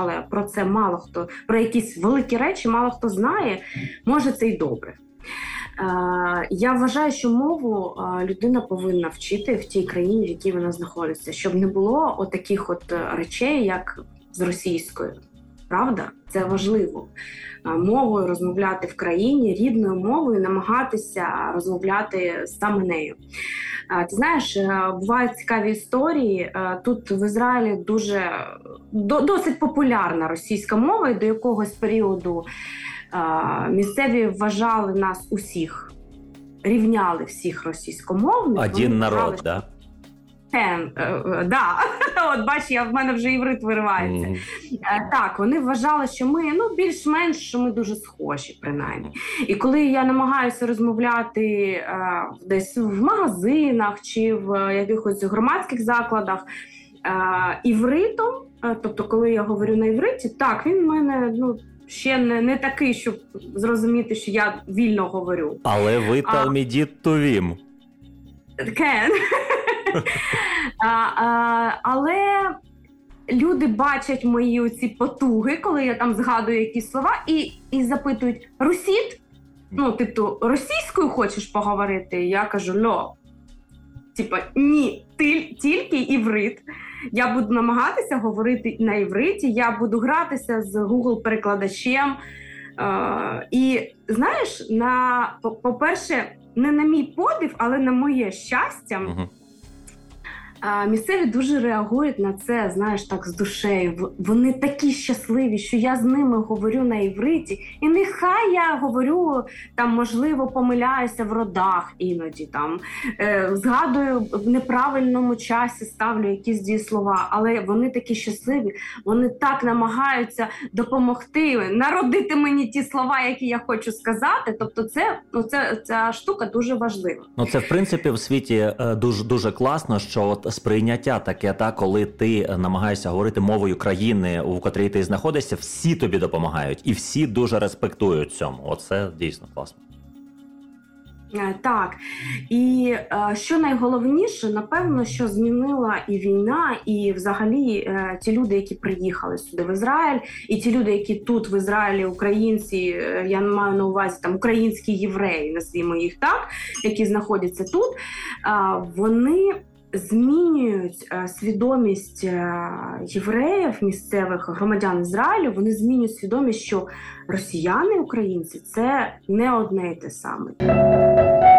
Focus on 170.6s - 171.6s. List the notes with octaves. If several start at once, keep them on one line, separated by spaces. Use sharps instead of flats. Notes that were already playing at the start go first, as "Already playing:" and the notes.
Already playing: C#2 B2 F#3
E5
E5
E5
F#5